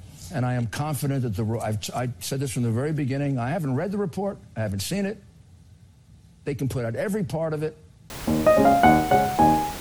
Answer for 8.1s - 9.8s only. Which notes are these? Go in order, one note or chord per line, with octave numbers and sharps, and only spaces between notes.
D#2
D#5
C#3 G#3 C#4
F5
D#2 F#5
C#3 G#3 C#4 F#5
D#2 G#5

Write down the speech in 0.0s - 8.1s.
And I am confident that the I've I said this from the very beginning. I haven't read the report. I haven't seen it. They can put out every part of it.